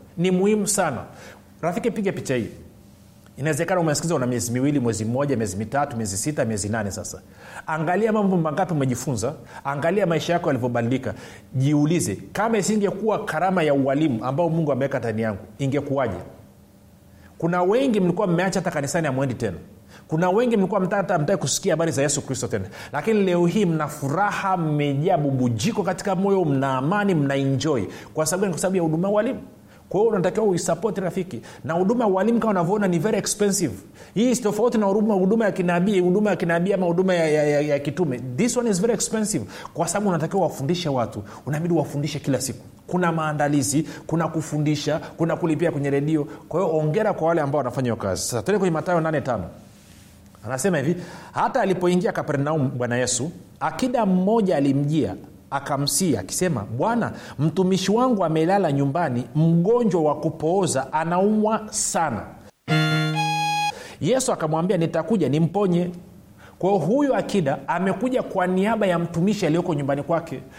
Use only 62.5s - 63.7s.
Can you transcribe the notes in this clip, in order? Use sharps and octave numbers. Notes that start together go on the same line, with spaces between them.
D#3 F5
G#5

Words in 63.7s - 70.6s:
Yesu akamwambia nitakuja nimponye kwa hiyo huyu akida amekuja kwa niaba ya mtumishi aliyoko nyumbani kwake.